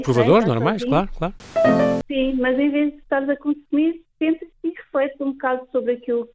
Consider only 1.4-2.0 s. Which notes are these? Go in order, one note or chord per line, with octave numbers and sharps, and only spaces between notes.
E5
C3 F3 A3 D#5
D5